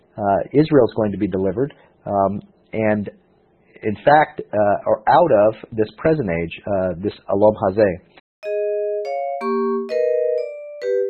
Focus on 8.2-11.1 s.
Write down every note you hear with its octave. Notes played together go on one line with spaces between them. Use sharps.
G#4 D#5
C#5 F5
A#3 G4 C#6
A#4 B4 D#5
D5
G4 B4